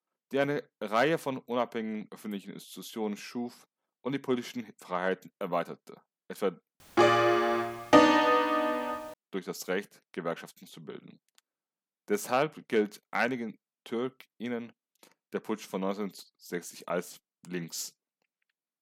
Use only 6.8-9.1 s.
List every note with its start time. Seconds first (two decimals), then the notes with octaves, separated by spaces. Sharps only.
6.97 A#2 G#4 D5
7.93 B3 D4 D#4